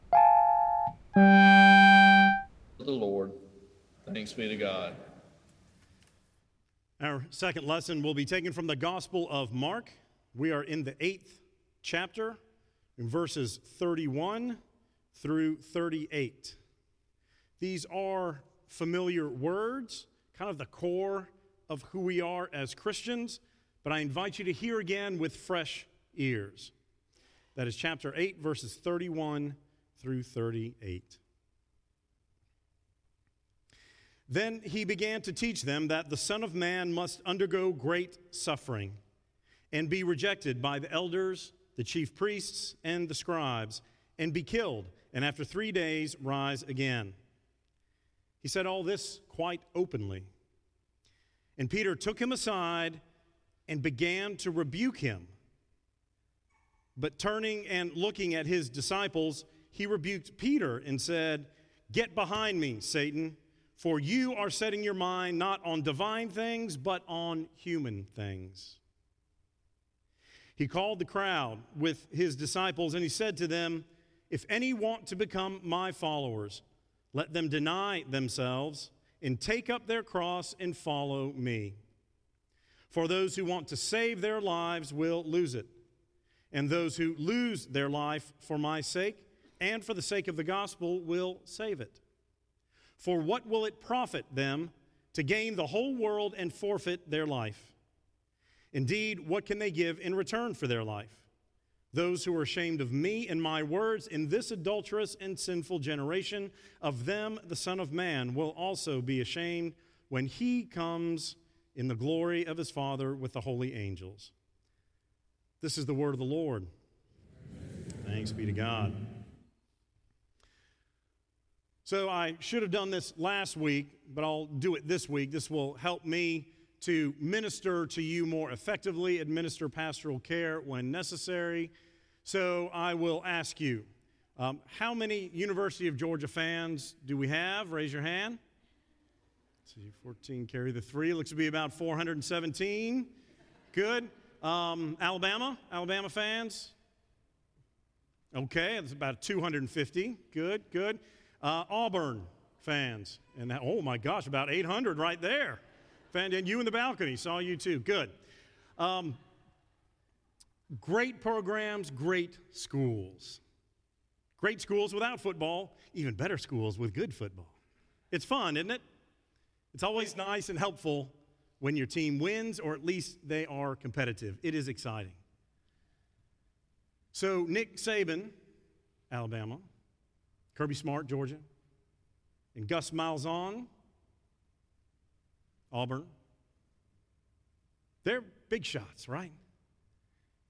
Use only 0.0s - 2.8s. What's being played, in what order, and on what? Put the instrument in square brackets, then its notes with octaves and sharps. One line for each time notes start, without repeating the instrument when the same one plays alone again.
[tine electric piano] F5 G#5 A5
[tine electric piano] G3 [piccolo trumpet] G5